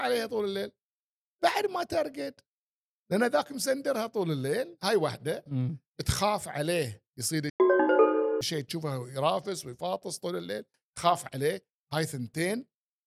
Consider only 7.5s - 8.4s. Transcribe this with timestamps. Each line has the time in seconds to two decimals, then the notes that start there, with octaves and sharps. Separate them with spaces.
7.60 F#4
7.70 C#5
7.79 D#4
7.89 C5
7.99 A4